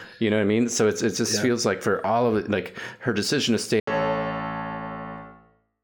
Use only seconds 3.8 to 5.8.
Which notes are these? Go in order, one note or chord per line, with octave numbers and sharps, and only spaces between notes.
A1 A4 C#5